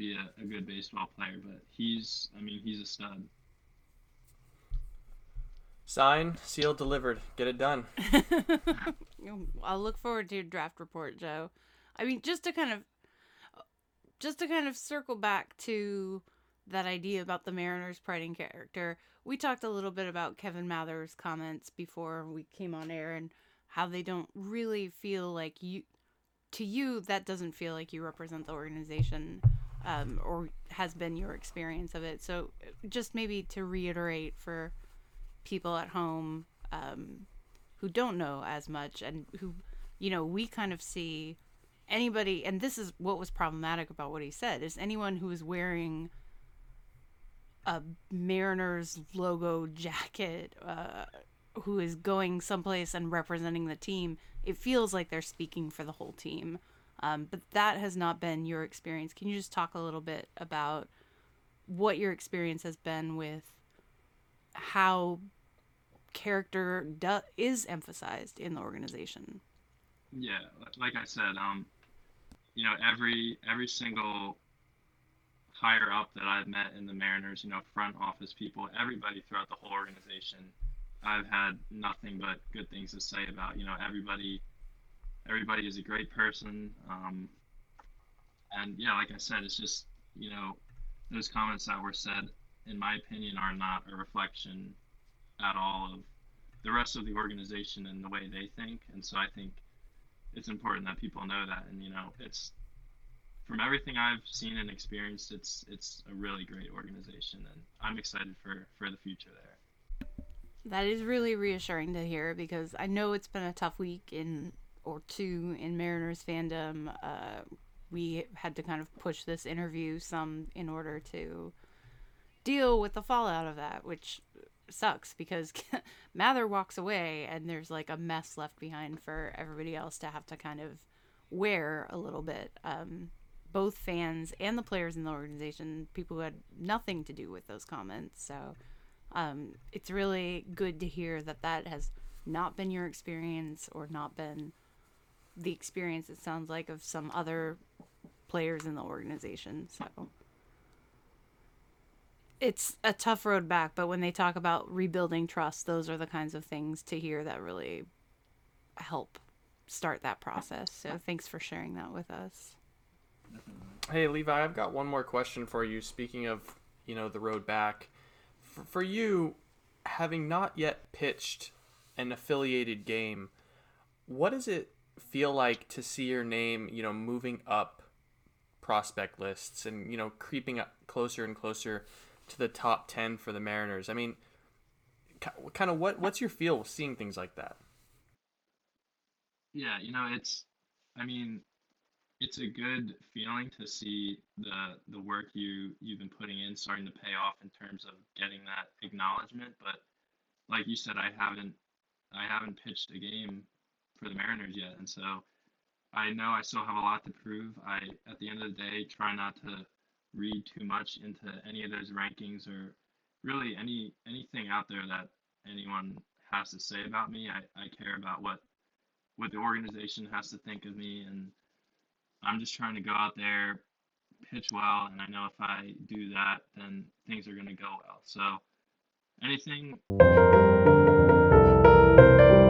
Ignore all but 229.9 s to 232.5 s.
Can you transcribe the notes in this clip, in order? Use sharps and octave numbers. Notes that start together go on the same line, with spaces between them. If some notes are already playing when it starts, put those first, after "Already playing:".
Already playing: G2
F2 C5
A#4
G3 A#4
D3 A#4
A#4
F2
A#4
C2 A4
E3 A#4
C3 C5
D5
G3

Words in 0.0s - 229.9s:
be a, a good baseball player. But he's, I mean, he's a stud. Signed, sealed, delivered. Get it done. I'll look forward to your draft report, Joe. I mean, just to kind of, just to kind of circle back to that idea about the Mariners' pride in character. We talked a little bit about Kevin Mather's comments before we came on air and how they don't really feel like you, to you, that doesn't feel like you represent the organization, um, or has been your experience of it. So, just maybe to reiterate for people at home, um, who don't know as much and who you know we kind of see anybody and this is what was problematic about what he said is anyone who is wearing a mariners logo jacket uh, who is going someplace and representing the team. It feels like they're speaking for the whole team. Um, but that has not been your experience. Can you just talk a little bit about what your experience has been with how character do- is emphasized in the organization. Yeah, like I said, um, you know, every every single higher up that I've met in the Mariners, you know, front office people, everybody throughout the whole organization, I've had nothing but good things to say about. You know, everybody, everybody is a great person. Um, and yeah, like I said, it's just you know, those comments that were said, in my opinion, are not a reflection at all of the rest of the organization and the way they think. And so I think it's important that people know that. And you know, it's from everything I've seen and experienced, it's it's a really great organization, and I'm excited for for the future there. That is really reassuring to hear because I know it's been a tough week in or two in Mariners fandom. Uh, we had to kind of push this interview some in order to deal with the fallout of that, which sucks because Mather walks away and there's like a mess left behind for everybody else to have to kind of wear a little bit. Um, both fans and the players in the organization, people who had nothing to do with those comments. So um, it's really good to hear that that has not been your experience or not been the experience it sounds like of some other players in the organization. So it's a tough road back, but when they talk about rebuilding trust, those are the kinds of things to hear that really help start that process. So thanks for sharing that with us. Hey Levi, I've got one more question for you. Speaking of, you know, the road back, for, for you, having not yet pitched an affiliated game, what does it feel like to see your name, you know, moving up prospect lists and you know creeping up closer and closer to the top ten for the Mariners? I mean, kind of what what's your feel seeing things like that? Yeah, you know, it's, I mean, it's a good feeling to see the the work you you've been putting in starting to pay off in terms of getting that acknowledgement. But like you said, I haven't I haven't pitched a game for the Mariners yet, and so I know I still have a lot to prove. I at the end of the day try not to read too much into any of those rankings or really any anything out there that anyone has to say about me. I, I care about what what the organization has to think of me and I'm just trying to go out there, pitch well, and I know if I do that, then things are gonna go well. So anything